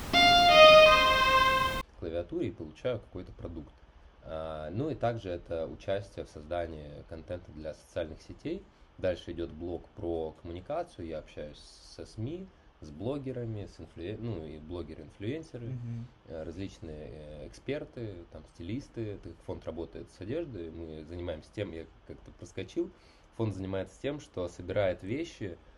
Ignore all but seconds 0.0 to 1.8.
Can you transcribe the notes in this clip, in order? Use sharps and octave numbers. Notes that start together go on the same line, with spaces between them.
F5
D#5
C5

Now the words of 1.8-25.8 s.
клавиатуре и получаю какой-то продукт. Ну и также это участие в создании контента для социальных сетей. Дальше идет блок про коммуникацию. Я общаюсь со СМИ, с блогерами, с инфлюен... ну и блогеры-инфлюенсеры, Мгм. э, различные э, эксперты, там стилисты. Так как фонд работает с одеждой, мы занимаемся тем, я как-то проскочил, фонд занимается тем, что собирает вещи